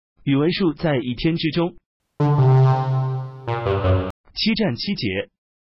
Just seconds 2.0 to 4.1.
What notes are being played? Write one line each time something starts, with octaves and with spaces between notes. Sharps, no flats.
D3
C3
A#2
G2
F#2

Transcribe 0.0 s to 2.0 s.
宇文述在一天之中